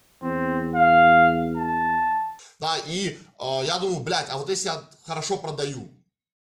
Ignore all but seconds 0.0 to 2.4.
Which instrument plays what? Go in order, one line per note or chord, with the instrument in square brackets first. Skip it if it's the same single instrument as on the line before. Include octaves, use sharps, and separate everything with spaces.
[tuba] E2 [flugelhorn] C4
[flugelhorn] F5
A5